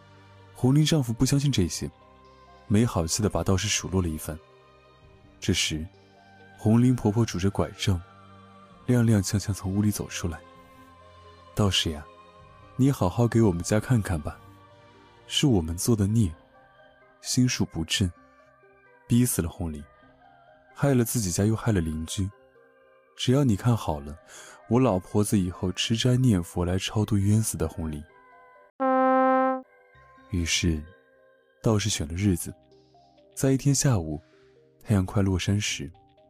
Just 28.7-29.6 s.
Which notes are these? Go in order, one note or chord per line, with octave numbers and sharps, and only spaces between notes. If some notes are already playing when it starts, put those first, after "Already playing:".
C4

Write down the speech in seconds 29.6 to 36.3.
于是，道士选了日子，在一天下午，太阳快落山时，